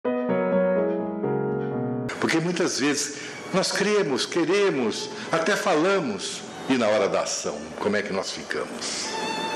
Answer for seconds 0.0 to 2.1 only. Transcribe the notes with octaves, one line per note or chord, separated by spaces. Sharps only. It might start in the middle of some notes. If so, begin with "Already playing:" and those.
B3 B4 D#5
F#3 A#4 C#5
F#3 A#4 C#5
G#3 E4 G#4
G#3
C#3 F#4 A#4
A#3
B2